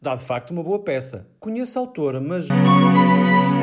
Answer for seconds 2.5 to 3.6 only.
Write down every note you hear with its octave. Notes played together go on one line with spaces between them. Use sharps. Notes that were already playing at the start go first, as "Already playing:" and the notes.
Already playing: C#3 F#3 B3
C#6
B5
B5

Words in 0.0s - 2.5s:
Dá de facto uma boa peça. Conheço a autora, mas